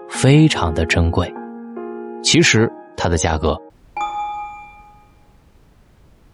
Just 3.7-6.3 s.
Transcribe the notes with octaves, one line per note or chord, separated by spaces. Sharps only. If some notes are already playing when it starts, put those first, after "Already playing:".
G#5 D#6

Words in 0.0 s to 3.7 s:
非常的珍贵，其实它的价格